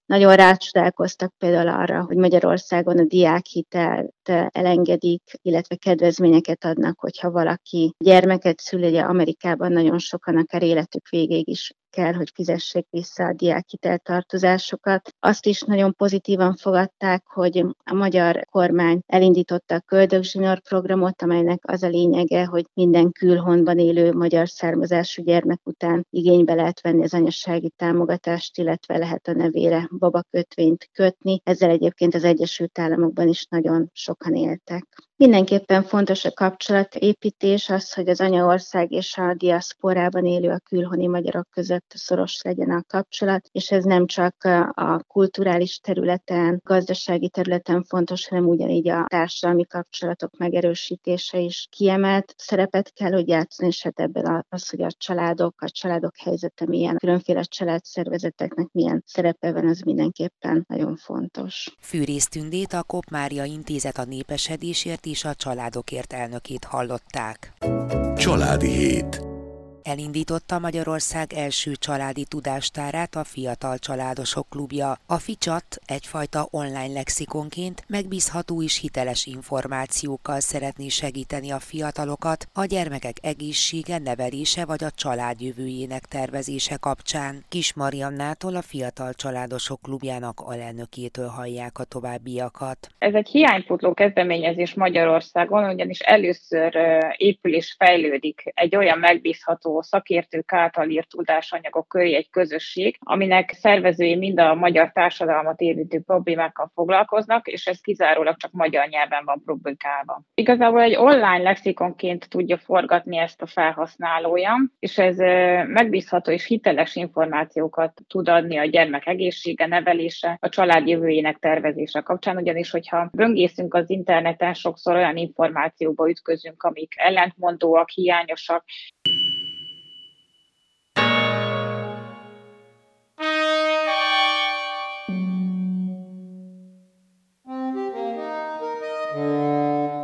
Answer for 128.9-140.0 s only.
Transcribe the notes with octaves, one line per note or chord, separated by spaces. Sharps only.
F#7
A#2 G#3 C#5
D#4
D5 G5 C#6
F#3
C4
G4
A#3
D#4
A#4
D#5
D3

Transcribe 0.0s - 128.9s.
Nagyon rácsodálkoztak például arra, hogy Magyarországon a diákhitelt elengedik, illetve kedvezményeket adnak, hogyha valaki gyermeket szül, ugye Amerikában nagyon sokan akár életük végéig is kell, hogy fizessék vissza a diákhitel tartozásokat. Azt is nagyon pozitívan fogadták, hogy a magyar kormány elindította a Köldögzsinyor programot, amelynek az a lényege, hogy minden külhonban élő magyar származású gyermek után igénybe lehet venni az anyasági támogatást, illetve lehet a nevére babakötvényt kötni. Ezzel egyébként az Egyesült Államokban is nagyon sokan éltek. Mindenképpen fontos a kapcsolatépítés, az, hogy az anyaország és a diaszporában élő a külhoni magyarok között szoros legyen a kapcsolat, és ez nem csak a kulturális területen, gazdasági területen fontos, hanem ugyanígy a társadalmi kapcsolatok megerősítése is kiemelt szerepet kell, hogy játszani, és hát ebben az, hogy a családok, a családok helyzete milyen, különféle családszervezeteknek milyen szerepe van, az mindenképpen nagyon fontos. Fűrész Tündét a Kop Mária Intézet a népesedésért is a családokért elnökét hallották. Családi hét elindította Magyarország első családi tudástárát a Fiatal Családosok Klubja. A FICSAT egyfajta online lexikonként megbízható és hiteles információkkal szeretné segíteni a fiatalokat a gyermekek egészsége, nevelése vagy a család jövőjének tervezése kapcsán. Kis Mariannától a Fiatal Családosok Klubjának alelnökétől hallják a továbbiakat. Ez egy hiányputló kezdeményezés Magyarországon, ugyanis először épül és fejlődik egy olyan megbízható szakértők által írt tudásanyagok köré egy közösség, aminek szervezői mind a magyar társadalmat érintő problémákkal foglalkoznak, és ez kizárólag csak magyar nyelven van publikálva. Igazából egy online lexikonként tudja forgatni ezt a felhasználója, és ez megbízható és hiteles információkat tud adni a gyermek egészsége, nevelése, a család jövőjének tervezése kapcsán, ugyanis hogyha böngészünk az interneten, sokszor olyan információba ütközünk, amik ellentmondóak, hiányosak,